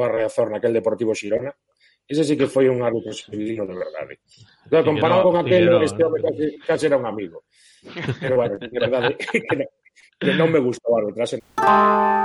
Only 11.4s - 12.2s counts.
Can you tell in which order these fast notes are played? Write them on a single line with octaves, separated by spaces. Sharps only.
A4 G4 G#3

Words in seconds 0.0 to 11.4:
a reazor naquel Deportivo Xirona, ese sí que foi un árbitro sevillino de verdade. Claro, comparado con aquel, este home casi, casi era un amigo. Pero bueno, de verdade, que, no, non me gustou a arbitraxe,